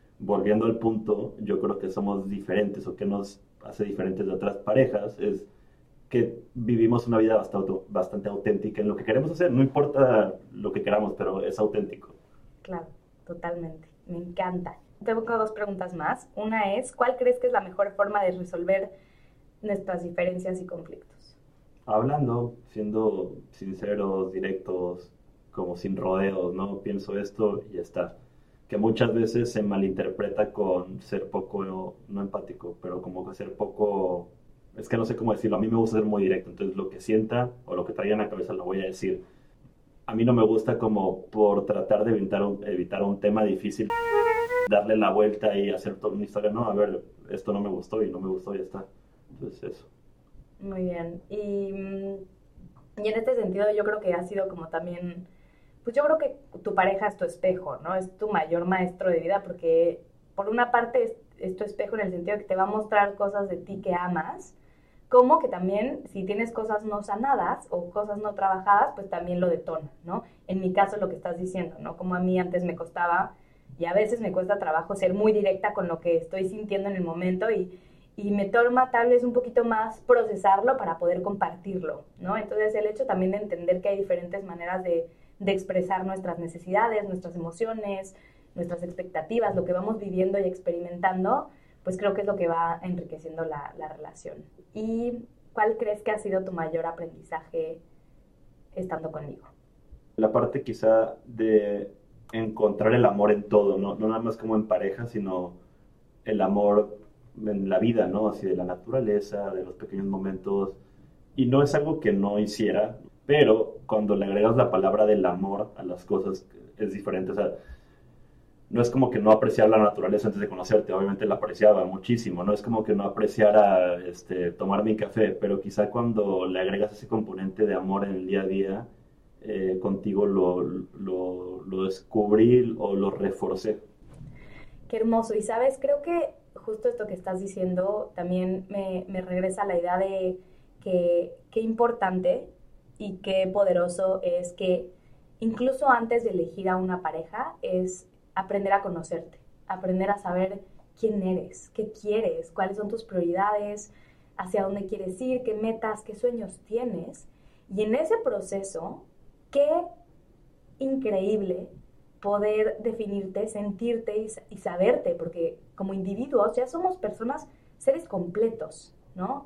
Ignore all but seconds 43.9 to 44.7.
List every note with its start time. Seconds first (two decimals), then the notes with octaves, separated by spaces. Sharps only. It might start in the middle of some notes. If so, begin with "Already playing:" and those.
Already playing: A#4
44.10 G#4
44.22 A4
44.34 A#4
44.47 B4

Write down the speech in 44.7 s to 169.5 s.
darle la vuelta y hacer toda una historia. No, a ver, esto no me gustó y no me gustó y ya está. Entonces eso. Muy bien. Y, mm, y en este sentido yo creo que ha sido como también, pues yo creo que tu pareja es tu espejo, ¿no? Es tu mayor maestro de vida porque por una parte es, es tu espejo en el sentido de que te va a mostrar cosas de ti que amas como que también si tienes cosas no sanadas o cosas no trabajadas, pues también lo detona, ¿no? En mi caso lo que estás diciendo, ¿no? Como a mí antes me costaba y a veces me cuesta trabajo ser muy directa con lo que estoy sintiendo en el momento y, y me toma tal vez un poquito más procesarlo para poder compartirlo, ¿no? Entonces el hecho también de entender que hay diferentes maneras de, de expresar nuestras necesidades, nuestras emociones, nuestras expectativas, lo que vamos viviendo y experimentando, pues creo que es lo que va enriqueciendo la, la relación. ¿Y cuál crees que ha sido tu mayor aprendizaje estando conmigo? La parte quizá de encontrar el amor en todo, ¿no? no nada más como en pareja, sino el amor en la vida, ¿no? Así de la naturaleza, de los pequeños momentos. Y no es algo que no hiciera, pero cuando le agregas la palabra del amor a las cosas es diferente. O sea, no es como que no apreciara la naturaleza antes de conocerte, obviamente la apreciaba muchísimo, no es como que no apreciara este, tomar mi café, pero quizá cuando le agregas ese componente de amor en el día a día, eh, contigo lo, lo, lo, descubrí o lo reforcé. Qué hermoso, y sabes, creo que justo esto que estás diciendo también me, me regresa a la idea de que qué importante y qué poderoso es que incluso antes de elegir a una pareja es aprender a conocerte, aprender a saber quién eres, qué quieres, cuáles son tus prioridades, hacia dónde quieres ir, qué metas, qué sueños tienes. Y en ese proceso, qué increíble poder definirte, sentirte y, saberte, porque como individuos ya somos personas, seres completos, ¿no?